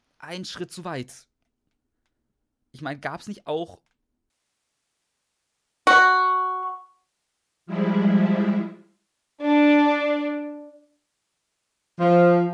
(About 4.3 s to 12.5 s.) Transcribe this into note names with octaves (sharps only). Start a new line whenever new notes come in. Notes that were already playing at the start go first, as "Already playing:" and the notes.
F#4
F3 G3 G#3 E4
D4
F3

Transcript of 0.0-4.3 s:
ein Schritt zu weit. Ich meine, gab es nicht auch,